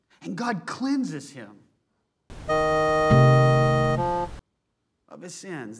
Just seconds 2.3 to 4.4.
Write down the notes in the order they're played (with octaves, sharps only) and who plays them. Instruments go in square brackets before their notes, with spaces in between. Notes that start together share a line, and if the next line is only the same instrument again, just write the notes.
[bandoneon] D#3 D#5
[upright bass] C3 A3
[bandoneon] F3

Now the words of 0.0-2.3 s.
and God cleanses him